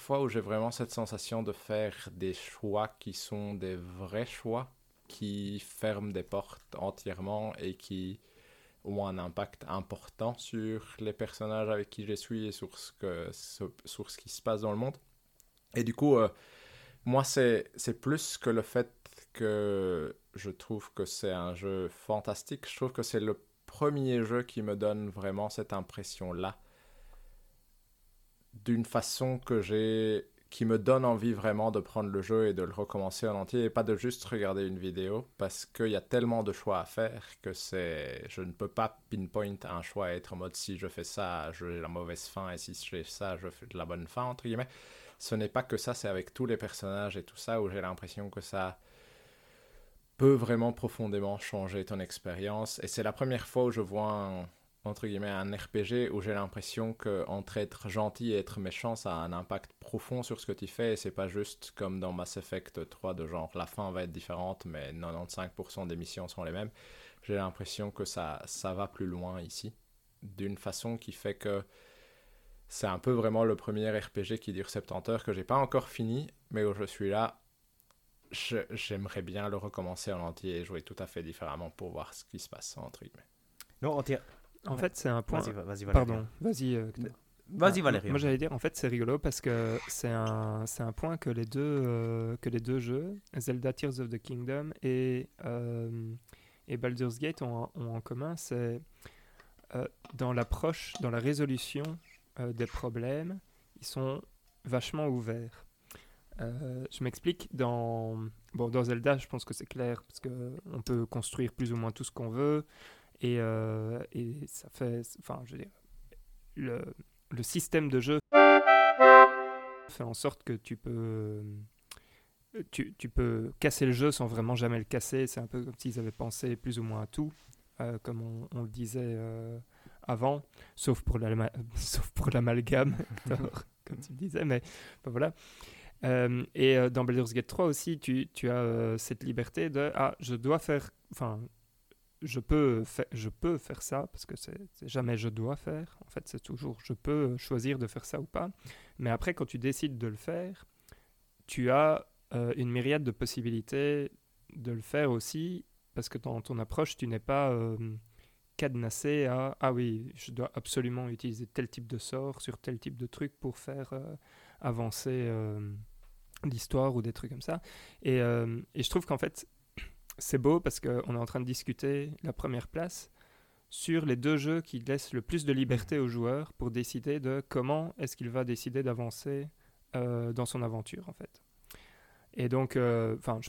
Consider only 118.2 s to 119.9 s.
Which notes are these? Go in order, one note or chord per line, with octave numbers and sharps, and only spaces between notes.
D4 G4 D5 F5
E5 G5
C4 G4 C5 E5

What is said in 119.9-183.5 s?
fait en sorte que tu peux. Tu, tu peux casser le jeu sans vraiment jamais le casser. C'est un peu comme s'ils avaient pensé plus ou moins à tout, euh, comme on, on le disait avant, sauf pour l'amalgame, comme tu le disais. Mais ben voilà. Euh, et euh, dans Baldur's Gate 3 aussi, tu, tu as euh, cette liberté de ah, je dois faire, enfin, je peux, je peux faire ça parce que c'est jamais je dois faire. En fait, c'est toujours je peux choisir de faire ça ou pas. Mais après, quand tu décides de le faire, tu as euh, une myriade de possibilités de le faire aussi parce que dans ton approche, tu n'es pas cadenassé à ah oui, je dois absolument utiliser tel type de sort sur tel type de truc pour faire euh, avancer euh, ou des trucs comme ça. Et, euh, et je trouve qu'en fait, c'est beau parce qu'on est en train de discuter la première place sur les deux jeux qui laissent le plus de liberté aux joueurs pour décider de comment est-ce qu'il va décider d'avancer euh, dans son aventure en fait. Et donc, je